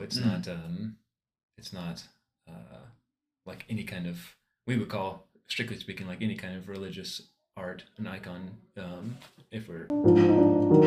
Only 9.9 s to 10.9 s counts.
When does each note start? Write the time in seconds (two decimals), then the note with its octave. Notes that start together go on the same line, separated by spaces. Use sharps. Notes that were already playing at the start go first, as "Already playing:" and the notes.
Already playing: D4
10.04 G#2 F3
10.29 D#4
10.38 D4
10.70 D#3 F#3